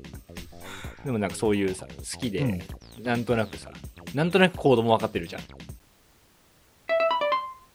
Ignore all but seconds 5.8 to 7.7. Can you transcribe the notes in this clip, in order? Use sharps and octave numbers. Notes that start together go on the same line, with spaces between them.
E5
E5
B5
D5
C6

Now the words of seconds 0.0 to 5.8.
でもなんかそういうさ、好きで、うんなんとなくさ、なんとなくコードも分かってるじゃん。